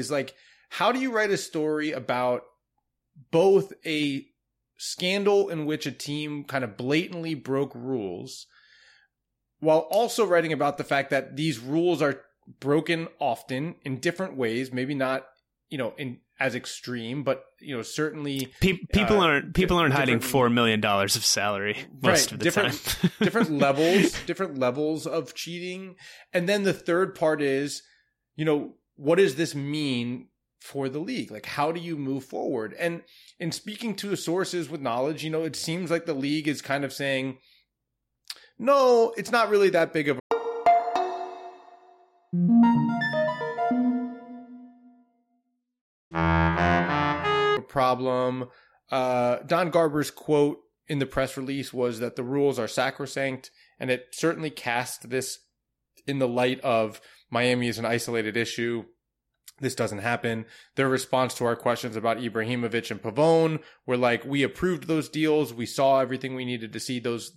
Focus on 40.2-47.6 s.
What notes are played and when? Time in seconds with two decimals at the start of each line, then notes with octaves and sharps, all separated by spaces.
40.31 A#4
40.66 F5
40.95 F#4
42.33 F3
42.48 A#3
42.63 A#5
42.75 D3
42.89 F5
43.01 A6
43.13 D#5
43.28 B5
43.41 A#4
43.58 F5
43.71 B3
46.13 E2
46.55 F2
46.88 D3
47.23 G#4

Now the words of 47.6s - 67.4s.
a problem. Uh, Don Garber's quote in the press release was that the rules are sacrosanct, and it certainly cast this in the light of Miami is an isolated issue this doesn't happen. Their response to our questions about Ibrahimovic and Pavone were like, we approved those deals. We saw everything we needed to see. Those,